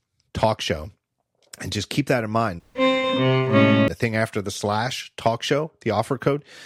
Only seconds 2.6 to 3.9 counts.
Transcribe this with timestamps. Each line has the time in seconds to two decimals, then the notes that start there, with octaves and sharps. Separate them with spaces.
2.77 C4 C5
3.17 C3
3.51 A2 G#3 C#4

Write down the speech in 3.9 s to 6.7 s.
The thing after the slash talk show, the offer code,